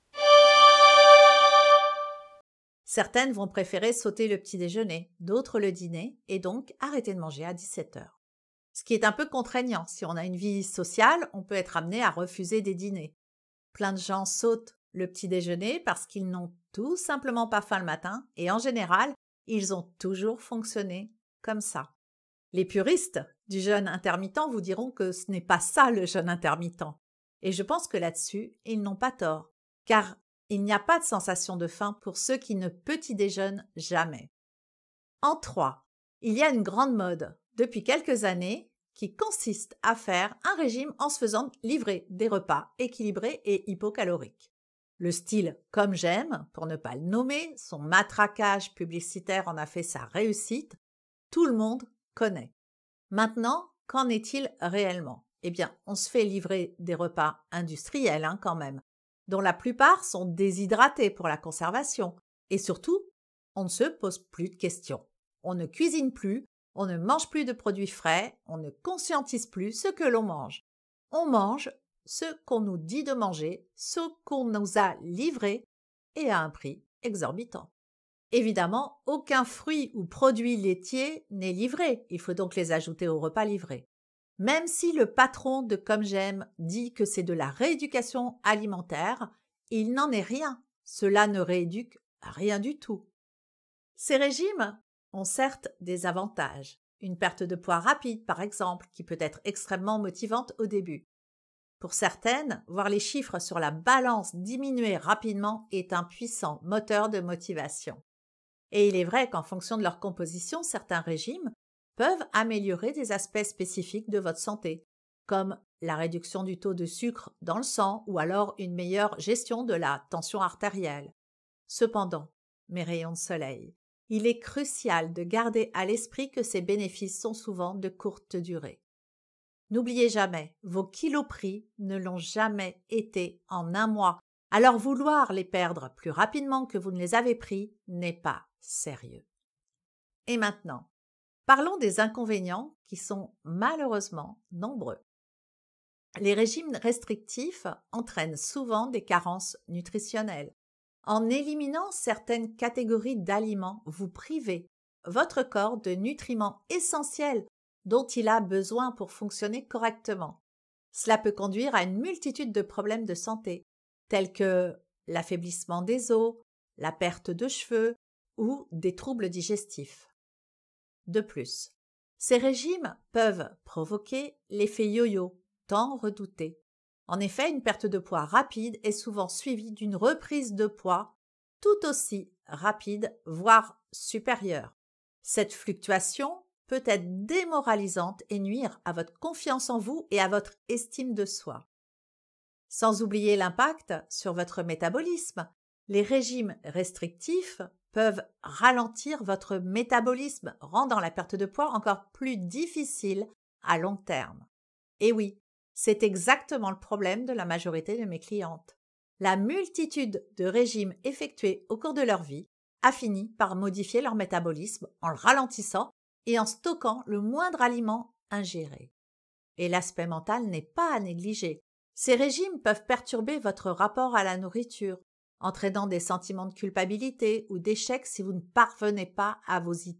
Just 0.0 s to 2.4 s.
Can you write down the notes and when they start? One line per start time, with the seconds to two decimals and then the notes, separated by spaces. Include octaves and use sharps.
0.18 D5 G5 D6